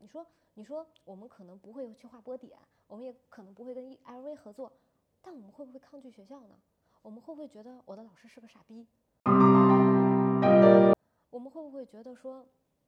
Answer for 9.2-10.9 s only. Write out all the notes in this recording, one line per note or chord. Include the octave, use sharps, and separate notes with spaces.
C3 G3 C6 D#6
A#5 D6
A5 C6
A5
G5 A#5
A#2 G3 D#5 G5
A#4 D5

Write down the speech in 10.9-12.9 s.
我们会不会觉得说，